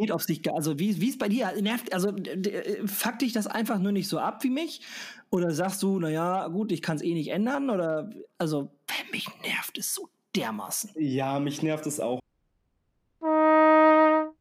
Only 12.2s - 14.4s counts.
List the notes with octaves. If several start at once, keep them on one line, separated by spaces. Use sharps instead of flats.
D#4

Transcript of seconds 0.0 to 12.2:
Auf sich, also wie, wie es bei dir nervt, also fuck dich das einfach nur nicht so ab wie mich? Oder sagst du, naja, gut, ich kann es eh nicht ändern? Oder also mich nervt es so dermaßen. Ja, mich nervt es auch.